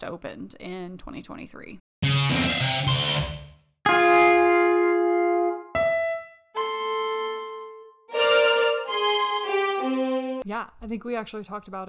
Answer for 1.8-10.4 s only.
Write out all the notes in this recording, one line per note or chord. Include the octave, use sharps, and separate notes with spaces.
C#3
E2 C4
E5 F5
C3
D2 C6
F4 G#4
E5
A4 C6
A#4 C5 D5 F6
G#4 C6
G4
C4